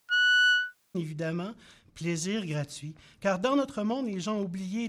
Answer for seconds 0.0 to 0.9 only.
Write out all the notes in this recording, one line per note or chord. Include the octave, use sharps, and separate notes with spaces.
F#6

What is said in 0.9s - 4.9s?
évidemment, plaisir gratuit. Car dans notre monde, les gens ont oublié